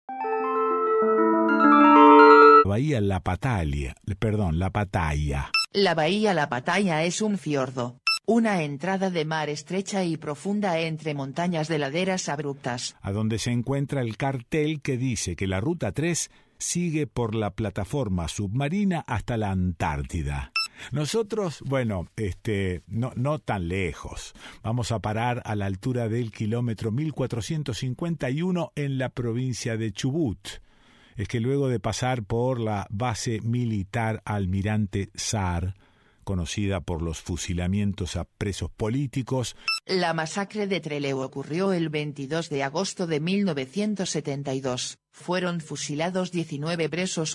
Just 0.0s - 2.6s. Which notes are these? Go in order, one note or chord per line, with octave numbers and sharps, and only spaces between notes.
C4 G5
A5
A4
A5
C4 C6
A4 E6
F4
A4
A3
E4
A3
D4 F6
E6
D4
D6
D4 A#5
A4 C6
D6
A4
F6
A4 E6
A4 E6